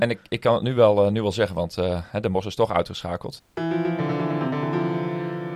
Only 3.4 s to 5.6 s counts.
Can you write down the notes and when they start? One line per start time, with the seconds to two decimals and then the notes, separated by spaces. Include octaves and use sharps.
3.57 E3
3.71 F3
3.85 F3
3.99 D3
4.09 D3
4.20 E3
4.30 D3
4.41 C3
4.52 D3
4.63 E3
4.73 F3